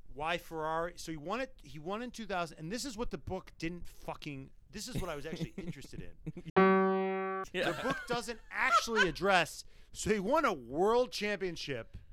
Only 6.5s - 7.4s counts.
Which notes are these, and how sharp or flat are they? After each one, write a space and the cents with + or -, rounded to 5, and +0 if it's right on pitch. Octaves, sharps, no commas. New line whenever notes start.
G3 -45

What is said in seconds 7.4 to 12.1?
Yeah. The book doesn't actually address. So he won a world championship